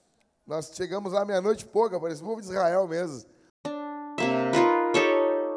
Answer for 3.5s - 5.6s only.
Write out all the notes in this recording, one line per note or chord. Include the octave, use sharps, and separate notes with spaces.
D4
C3 A#3 E5
D#4 F4 A#4 B4
D#4 G4 A4 C#5